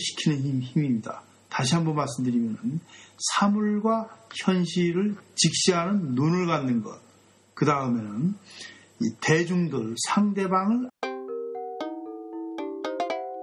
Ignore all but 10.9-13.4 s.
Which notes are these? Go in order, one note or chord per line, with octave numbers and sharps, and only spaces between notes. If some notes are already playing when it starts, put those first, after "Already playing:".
C4 G4
A#4
F#5
D#4 E4
A4
E4
D4 G4
D#4 C5
F4
E4 F#5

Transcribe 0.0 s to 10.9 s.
시키는 힘, 힘입니다. 다시 한번 말씀드리면 사물과 현실을 직시하는 눈을 갖는 것. 그 다음에는 대중들, 상대방을